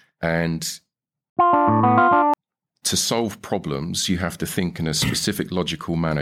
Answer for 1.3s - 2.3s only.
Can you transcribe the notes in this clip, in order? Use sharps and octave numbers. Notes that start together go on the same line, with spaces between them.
F4
D4
A2
B3
F4
D4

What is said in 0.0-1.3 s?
And